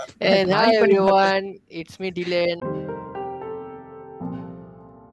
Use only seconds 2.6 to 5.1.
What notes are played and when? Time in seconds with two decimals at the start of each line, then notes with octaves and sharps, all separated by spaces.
2.61 F1 D#2 D#3 G3 C5
2.88 A#4
3.15 G4
3.41 A4
4.20 C2 A#2 F3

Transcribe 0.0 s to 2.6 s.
Hi everyone it's me delay